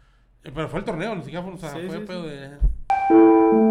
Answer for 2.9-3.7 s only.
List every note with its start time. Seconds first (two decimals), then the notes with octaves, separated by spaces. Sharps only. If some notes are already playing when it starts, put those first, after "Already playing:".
Already playing: G5
3.10 E4 A4
3.52 A3